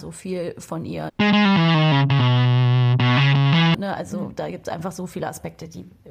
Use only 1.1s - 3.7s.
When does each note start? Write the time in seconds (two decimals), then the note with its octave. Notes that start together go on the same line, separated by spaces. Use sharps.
1.20 G#3
1.33 G#3
1.45 G3
1.56 E3
1.74 D#3
1.92 C#3
2.10 C#3
2.19 B2
2.99 B2
3.17 C#3
3.35 C#3
3.53 E3